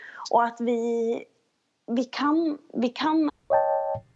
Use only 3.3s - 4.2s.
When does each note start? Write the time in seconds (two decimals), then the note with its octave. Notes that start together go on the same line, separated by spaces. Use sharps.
3.50 C#5 D#5 G5 A5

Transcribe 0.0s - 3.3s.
Och att vi, vi, kan, vi kan